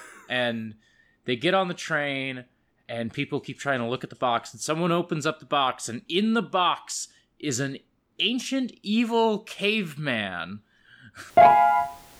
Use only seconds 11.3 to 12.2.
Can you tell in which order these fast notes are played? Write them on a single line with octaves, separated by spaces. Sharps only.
F5 G#5 B5